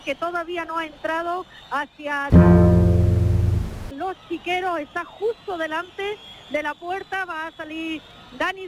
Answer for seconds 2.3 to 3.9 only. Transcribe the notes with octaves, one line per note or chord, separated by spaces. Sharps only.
A1 F2 F3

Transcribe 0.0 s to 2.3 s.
que todavía no ha entrado hacia